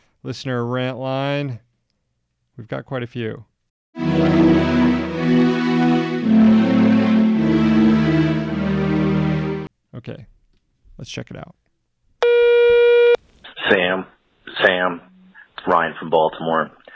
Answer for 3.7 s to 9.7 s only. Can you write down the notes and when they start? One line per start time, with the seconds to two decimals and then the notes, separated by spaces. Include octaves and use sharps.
3.93 E2 D#3 F#3 B3 E4
5.06 E3 B3 F#4
6.19 A2 F#3 A3 C4
7.32 D#2 D#3 A3 E4
8.44 D#2 D#3 G3